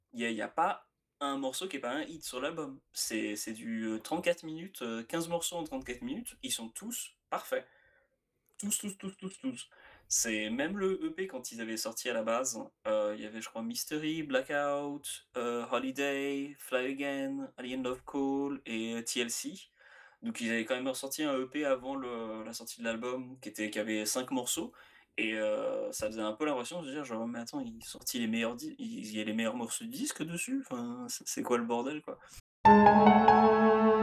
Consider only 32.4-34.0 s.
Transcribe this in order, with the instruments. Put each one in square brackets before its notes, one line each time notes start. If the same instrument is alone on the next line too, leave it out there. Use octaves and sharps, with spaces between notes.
[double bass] G#3 [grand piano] A5
[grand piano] G#5
[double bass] A3
[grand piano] F#5
G#5